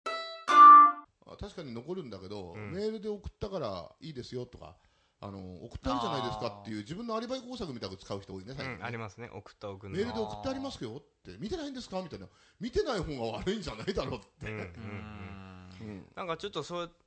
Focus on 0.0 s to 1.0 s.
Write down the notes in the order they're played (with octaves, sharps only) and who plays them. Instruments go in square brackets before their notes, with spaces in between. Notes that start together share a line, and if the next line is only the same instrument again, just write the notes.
[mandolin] E5
D4 F4 D6 F#6